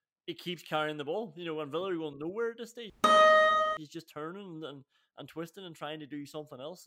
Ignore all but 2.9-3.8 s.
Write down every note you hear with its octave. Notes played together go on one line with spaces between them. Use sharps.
D#5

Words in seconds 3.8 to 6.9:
He's just turning and, and, and twisting and trying to do something else.